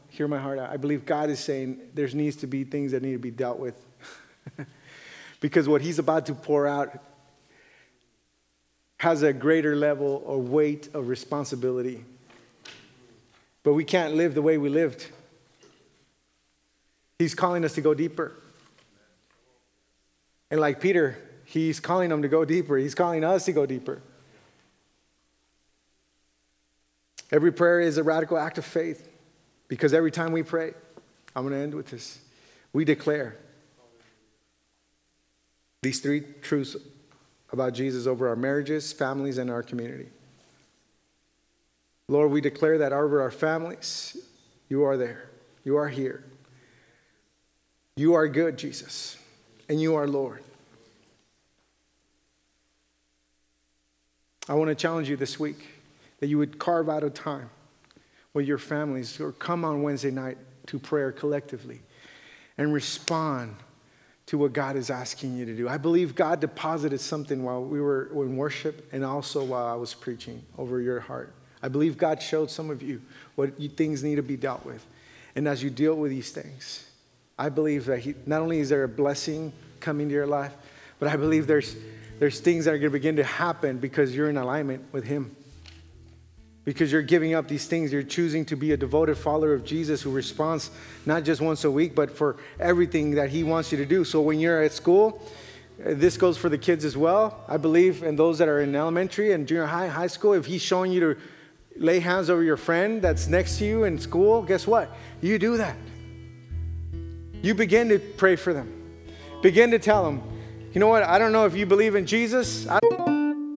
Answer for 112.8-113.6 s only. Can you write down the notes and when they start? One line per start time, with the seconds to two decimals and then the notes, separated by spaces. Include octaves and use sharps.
112.82 A#4
112.90 F#4
112.99 F4
113.07 D4